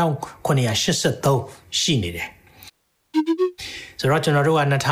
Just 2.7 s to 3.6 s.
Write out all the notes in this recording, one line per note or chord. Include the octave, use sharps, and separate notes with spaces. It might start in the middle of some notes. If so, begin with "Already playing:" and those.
D#4
E4
F#4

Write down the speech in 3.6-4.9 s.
ဆိုတော့ကျွန်တော်တို့က